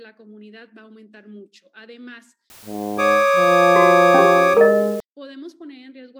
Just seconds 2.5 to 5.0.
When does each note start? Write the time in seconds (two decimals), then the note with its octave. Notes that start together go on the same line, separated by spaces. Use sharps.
2.65 G#2
2.98 C#5 D6 D#6
3.36 F3
3.76 F#4
4.14 C#4 G4
4.57 G#3 A#4 D#5